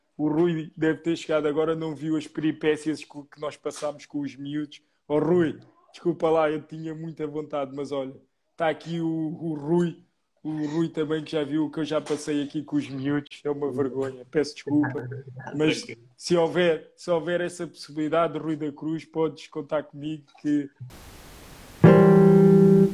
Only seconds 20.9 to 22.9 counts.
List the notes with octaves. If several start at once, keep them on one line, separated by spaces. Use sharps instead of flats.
E3 F#3 G3 F#4 A#4 C5